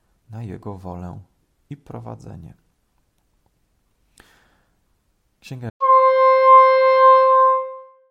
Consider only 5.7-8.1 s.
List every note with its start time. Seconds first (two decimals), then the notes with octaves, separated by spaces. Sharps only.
5.82 C5 C6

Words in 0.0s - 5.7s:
na Jego wolę i prowadzenie. Księga